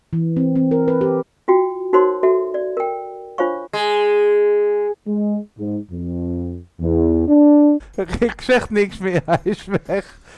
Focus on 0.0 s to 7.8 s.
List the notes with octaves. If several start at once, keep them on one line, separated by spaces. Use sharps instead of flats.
E3
C4
C4
A#4
B4
G4
F4 F#4 G5
D#4 F#4 A#4 C5 C#5 C6
F#4 A4 E5
D5
A#4 G5
D4 F4 C5 C#5 F5 C#6
G#3
G#3
G#2
F2
E2
D4